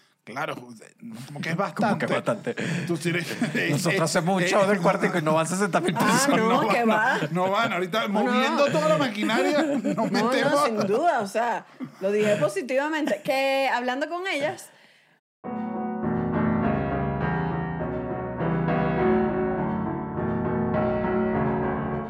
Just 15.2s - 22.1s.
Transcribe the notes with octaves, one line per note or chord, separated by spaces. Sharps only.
A2 F#3 B3 F#4
A2 F#3 B3 F#4
F#1 E2 B2 A3 D4
F#1 E2 B2 A3 D4
C#2 C#3 G3
C#2 C#3 G3
E2 C#3 G3
E2 C#3 G3
C#2 B2 F#3 C#4 F#4
C#2 B2 F#3 C#4 F#4
C#2 C#3 E3 G3 B3
C#2 C#3 E3 G3 B3
A1 A2 F#3 C#4 F#4
A1 A2 F#3 C#4 F#4
F#2 D3 A3 E4
F#2 D3 A3 E4
F#1 E2 B2 A3
F#1 E2 B2 A3
B1 A2 F#3
B1 A2 F#3
E1 D2 C#3 F#3 A3
E1 D2 C#3 F#3 A3
C#3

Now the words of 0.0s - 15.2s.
Claro, como que es bastante. Como que bastante. Tú eres- Nosotros eh, hacemos un eh, show del cuartico y no van 60 mil Ah, personas. no, que van, va. No, van, ahorita No, no. moviendo toda la maquinaria, nos No, metemos. no, sin duda, o sea, lo dije positivamente. Que hablando con ellas,